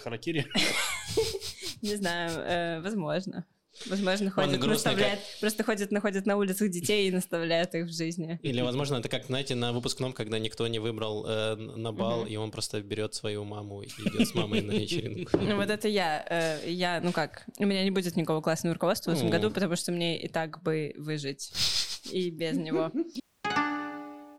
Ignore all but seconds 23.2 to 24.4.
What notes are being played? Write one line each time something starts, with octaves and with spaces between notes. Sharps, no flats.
G#4
F#5
D4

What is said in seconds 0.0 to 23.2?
Харакири? Не знаю, э, возможно. Возможно, ходит, наставляет, просто ходит, находит на улицах детей и наставляет их в жизни. Или, возможно, это как, знаете, на выпускном, когда никто не выбрал э, на бал, Мгм. и он просто берет свою маму и идет с мамой на вечеринку. Ну вот это я. э, Я, ну как, у меня не будет никакого классного руководства в этом году, потому что мне и так бы выжить и без него.